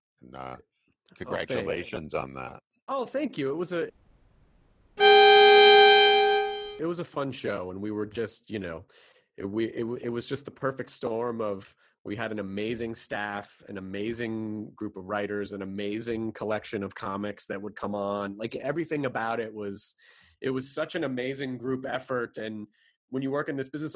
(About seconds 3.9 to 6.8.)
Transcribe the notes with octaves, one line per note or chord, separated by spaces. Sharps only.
G#4 G5